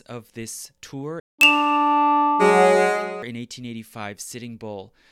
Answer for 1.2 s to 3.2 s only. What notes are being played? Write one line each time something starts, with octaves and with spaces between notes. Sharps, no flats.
D4 E7 F7
F#3 G#3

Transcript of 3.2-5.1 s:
in 1885, Sitting Bull